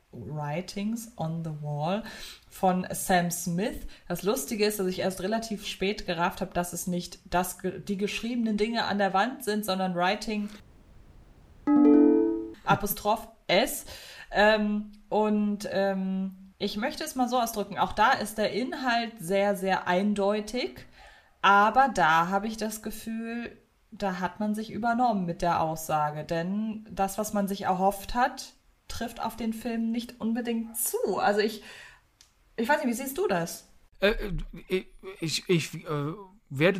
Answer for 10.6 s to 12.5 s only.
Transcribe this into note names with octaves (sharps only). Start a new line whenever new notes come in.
D4
B3
A4
E4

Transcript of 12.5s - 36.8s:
Apostroph S. Ähm, und ähm, ich möchte es mal so ausdrücken. Auch da ist der Inhalt sehr, sehr eindeutig. Aber da habe ich das Gefühl, da hat man sich übernommen mit der Aussage. Denn das, was man sich erhofft hat, trifft auf den Film nicht unbedingt zu. Also ich ich weiß nicht, wie siehst du das? Äh, äh ich ich äh, werde